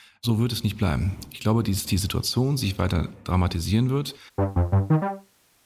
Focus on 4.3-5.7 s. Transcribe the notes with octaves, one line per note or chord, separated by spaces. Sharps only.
G2
F2
G2
D#3
G3